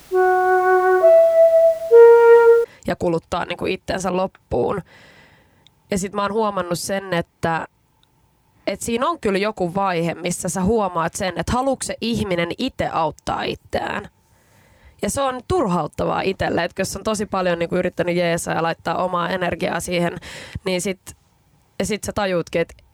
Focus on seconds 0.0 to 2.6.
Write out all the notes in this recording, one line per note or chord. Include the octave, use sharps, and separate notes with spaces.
F#4
E5
A#4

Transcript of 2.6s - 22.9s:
ja kuluttaa niin kuin itsensä loppuun. Ja sitten mä oon huomannut sen, että et siinä on kyllä joku vaihe, missä sä huomaat sen, että haluatko se ihminen itse auttaa itseään. Ja se on turhauttavaa itselle, että jos on tosi paljon niin kuin yrittänyt jeesaa ja laittaa omaa energiaa siihen, niin sit, ja sit sä tajuutkin, että